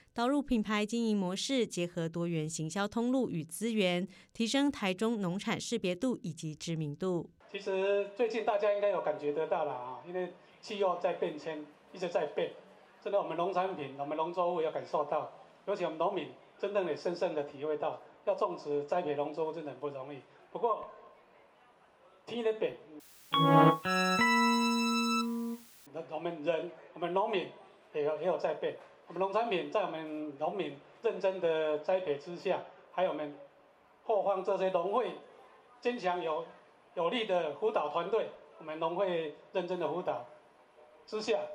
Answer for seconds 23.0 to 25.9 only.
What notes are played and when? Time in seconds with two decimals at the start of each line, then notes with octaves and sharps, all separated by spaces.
23.34 D#3 E3 C#4 C#6
23.85 F#3 E6
24.19 A#3 B5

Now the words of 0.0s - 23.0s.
导入品牌经营模式，结合多元行销通路与资源，提升台中农产识别度以及知名度。其实最近大家应该有感觉得到了啊，因为气候在变迁，一直在变，真的我们农产品、我们农作物要感受到，尤其我们农民真正的深深的体会到，要种植栽培农作物真的很不容易。不过，天在变，